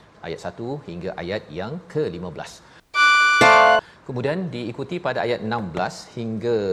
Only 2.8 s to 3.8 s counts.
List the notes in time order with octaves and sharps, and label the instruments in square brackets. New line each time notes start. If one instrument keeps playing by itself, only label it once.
[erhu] D6 [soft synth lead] F#6
[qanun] A3 C5 D5 [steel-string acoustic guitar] F5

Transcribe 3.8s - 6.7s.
kemudian diikuti pada ayat 16 hingga